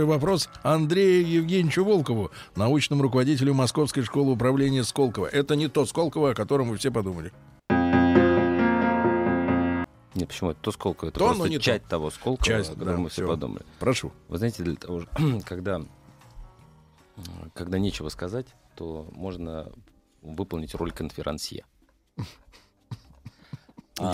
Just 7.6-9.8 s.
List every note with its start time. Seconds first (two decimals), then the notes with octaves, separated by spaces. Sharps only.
7.70 F2
7.93 F2
8.15 F3
8.37 F2
8.59 A#3
8.81 A#3
9.04 F3
9.26 F2
9.48 F2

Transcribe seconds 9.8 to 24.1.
Нет, почему? Это то Сколково. Это То, но просто не то. часть того Сколково, Часть, о котором да, мы все подумали. Прошу. Вы знаете, для того, когда, когда нечего сказать, то можно выполнить роль конферансье. А.